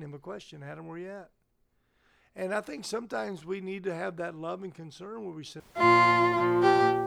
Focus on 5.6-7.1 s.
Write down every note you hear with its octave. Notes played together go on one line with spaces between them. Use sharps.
A#2 F3 F4
A#2 F3
G4